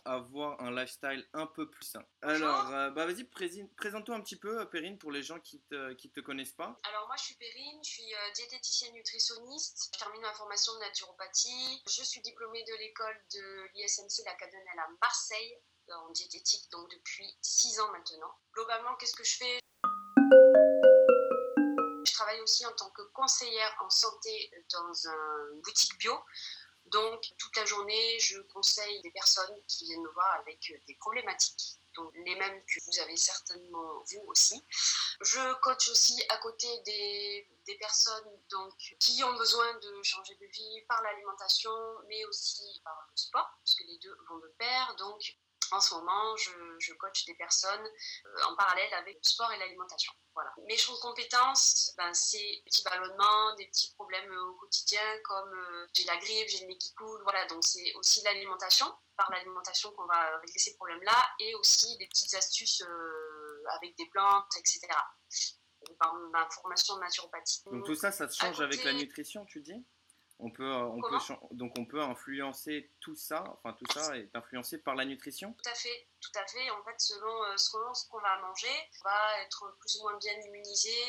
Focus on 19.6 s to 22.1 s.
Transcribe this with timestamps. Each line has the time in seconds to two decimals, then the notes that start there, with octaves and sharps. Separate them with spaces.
19.84 D#6
20.17 C#4
20.31 C5
20.55 D#5
20.83 C5
21.09 B4
21.31 A#4
21.57 D4
21.78 A#4